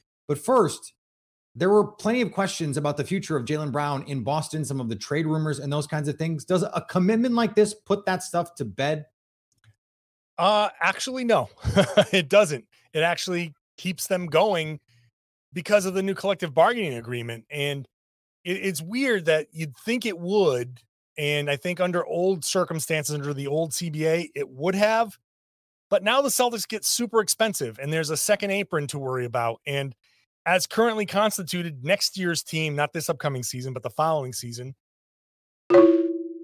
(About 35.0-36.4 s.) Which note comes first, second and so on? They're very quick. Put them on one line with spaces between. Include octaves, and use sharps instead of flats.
F4 C#5 E4